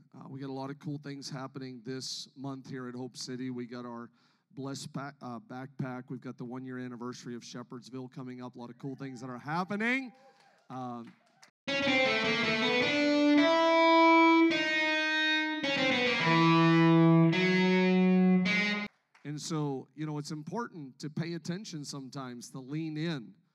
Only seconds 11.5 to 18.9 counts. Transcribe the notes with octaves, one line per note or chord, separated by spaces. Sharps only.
C#4
C#4
C4
A3
A#3
A3
B3
D4
E4
D#4
C#4
C4
B3
A#3
E3
F#3
G#3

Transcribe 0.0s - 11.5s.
Uh, we get a lot of cool things happening this month here at Hope City. We got our blessed back, uh, backpack. We've got the one year anniversary of Shepherdsville coming up. A lot of cool things that are happening. Um,